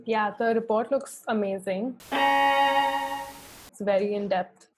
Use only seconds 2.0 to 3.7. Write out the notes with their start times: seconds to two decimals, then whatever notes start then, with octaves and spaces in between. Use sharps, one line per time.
2.11 C#4 A#5